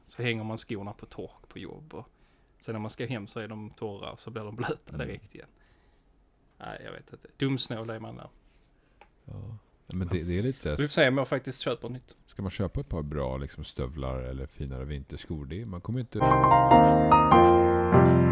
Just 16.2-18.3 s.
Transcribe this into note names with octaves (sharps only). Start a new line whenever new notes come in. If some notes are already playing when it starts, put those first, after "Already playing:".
Already playing: C2 C3 D#3 C4 G5 C6
G5 C6
C6
F5 A#5
D#2 D#3 C4 F5 A#5
A#5 D#6
F2 F3 A#3 G5 C6
F2 C3 G3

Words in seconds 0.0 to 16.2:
Så hänger man skorna på tork på jobb och sen när man ska hem så är de torra och så blir de blöta direkt igen. Nej, jag vet inte. Dumsnål är man där. Ja. Men det, det är lite Vi får se om jag faktiskt köper nytt. ska man köpa ett par bra liksom, stövlar eller finare vinterskor, det, man kommer inte